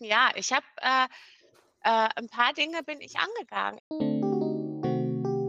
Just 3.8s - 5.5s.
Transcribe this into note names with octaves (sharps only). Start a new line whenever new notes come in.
D#4
D3 A3 C4 D4
G4
F#4
D#4
C3 D#3 A3 C4 F#4
G4